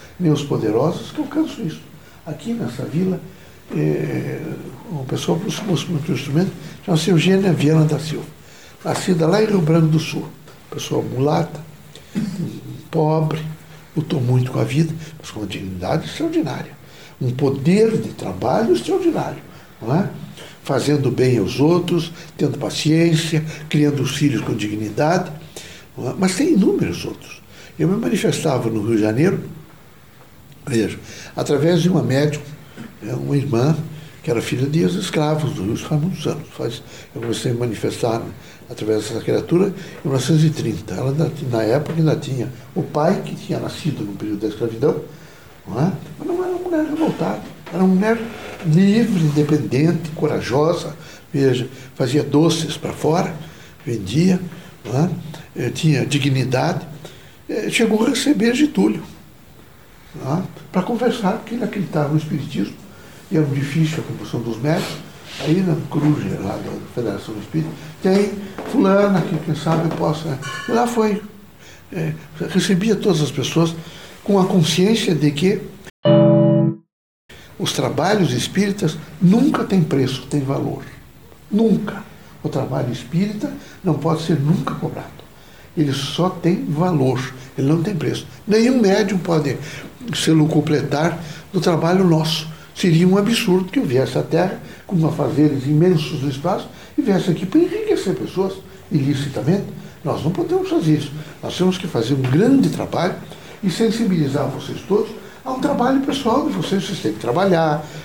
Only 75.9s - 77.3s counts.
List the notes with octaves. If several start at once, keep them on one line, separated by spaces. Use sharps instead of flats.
C#3 E3 G#3 D5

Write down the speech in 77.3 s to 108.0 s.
os trabalhos espíritas nunca têm preço, têm valor. Nunca. O trabalho espírita não pode ser nunca cobrado. Ele só tem valor, ele não tem preço. Nenhum médium pode se completar do trabalho nosso. Seria um absurdo que eu viesse à Terra com afazeres imensos no espaço e viesse aqui para enriquecer pessoas ilicitamente. Nós não podemos fazer isso. Nós temos que fazer um grande trabalho e sensibilizar vocês todos a um trabalho pessoal de vocês. Vocês têm que trabalhar,